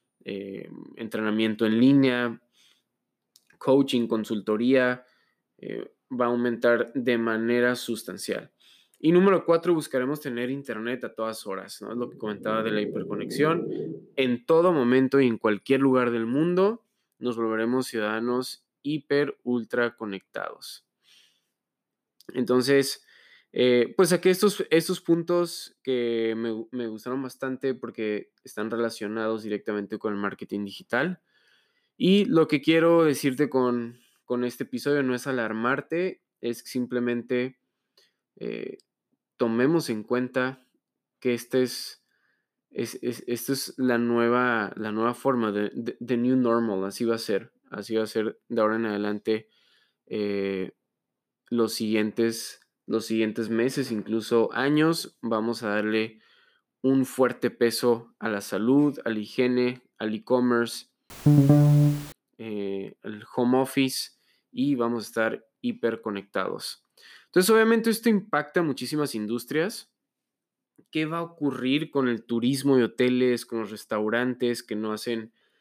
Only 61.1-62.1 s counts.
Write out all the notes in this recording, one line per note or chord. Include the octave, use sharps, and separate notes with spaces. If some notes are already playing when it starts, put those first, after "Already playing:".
D3
C#3
D3